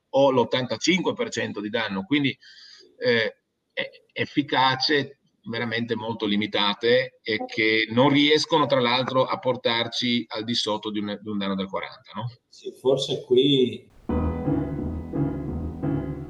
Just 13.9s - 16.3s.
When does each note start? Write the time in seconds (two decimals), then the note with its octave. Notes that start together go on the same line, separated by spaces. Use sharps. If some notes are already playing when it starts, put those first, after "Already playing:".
14.09 E1 B4
14.45 D2 C#3 E3
14.79 E1
15.13 D2 C#3 E3
15.48 E1
15.83 D2 C#3 E3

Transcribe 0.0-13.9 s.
ho l'85% di danno, quindi eh, efficace veramente molto limitate e che non riescono tra l'altro a portarci al di sotto di un, di un danno del 40. No? Sì, forse qui